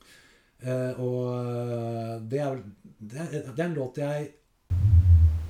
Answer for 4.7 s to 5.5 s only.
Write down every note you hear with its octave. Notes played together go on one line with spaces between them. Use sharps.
F#2
G#2
E2
F#2
E2